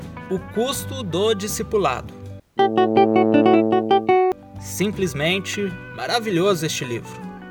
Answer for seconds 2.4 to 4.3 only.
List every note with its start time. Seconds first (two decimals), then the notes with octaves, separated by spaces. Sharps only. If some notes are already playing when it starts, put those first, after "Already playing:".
2.59 A2 G4
2.78 F#4
2.97 G4
3.16 F#4
3.34 D4
3.46 F#4
3.53 E4
3.72 F#4
3.91 G4
4.09 F#4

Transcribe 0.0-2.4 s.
O Custo do Discipulado.